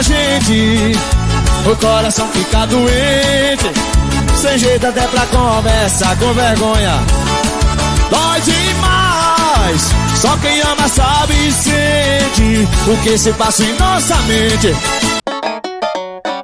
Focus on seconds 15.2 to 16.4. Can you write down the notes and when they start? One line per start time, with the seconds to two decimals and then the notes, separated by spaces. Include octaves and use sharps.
15.27 C#4 A4
15.43 D#3 A3 A#3 G#5
15.64 F#4
15.82 D5 D#5 F5 A5
15.95 F#3
16.25 G3 C#4 G#4 D5 F#5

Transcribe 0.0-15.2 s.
gente O coração fica doente. Sem jeito até pra conversar com vergonha. Dói demais. Só quem ama sabe e sente O que se passa em nossa mente.